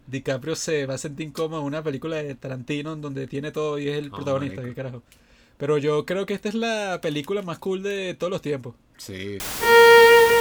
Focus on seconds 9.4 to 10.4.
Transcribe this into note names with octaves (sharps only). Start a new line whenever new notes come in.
A#4